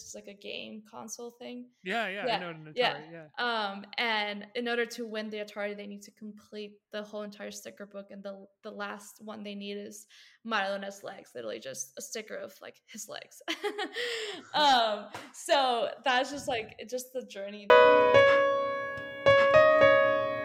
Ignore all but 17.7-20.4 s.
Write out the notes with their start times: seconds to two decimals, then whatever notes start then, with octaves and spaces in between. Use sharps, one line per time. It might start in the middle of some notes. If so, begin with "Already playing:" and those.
Already playing: B4 C#5 D#5
18.14 C#5
19.26 C#5
19.54 D#5
19.81 C#5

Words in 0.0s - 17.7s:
It's like a game console thing. Yeah, yeah, yeah I know an Atari. Yeah. yeah. Um, and in order to win the Atari, they need to complete the whole entire sticker book, and the the last one they need is Maradona's legs. Literally, just a sticker of like his legs. um, so that's just like just the journey.